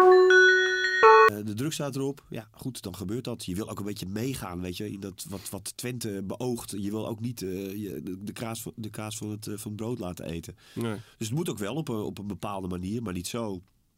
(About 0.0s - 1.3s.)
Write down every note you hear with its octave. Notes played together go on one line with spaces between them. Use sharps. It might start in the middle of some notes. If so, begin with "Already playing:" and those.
Already playing: F#4
A6
F#6
A#6
F#6
A#6
A4 C#6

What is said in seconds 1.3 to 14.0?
de druk staat erop. Ja, goed, dan gebeurt dat. Je wil ook een beetje meegaan, weet je, in dat wat, wat Twente beoogt. Je wil ook niet eh, je, de, de kaas, van- de kaas van, het, eh, van het brood laten eten. Nee. Dus het moet ook wel op een, op een bepaalde manier, maar niet zo.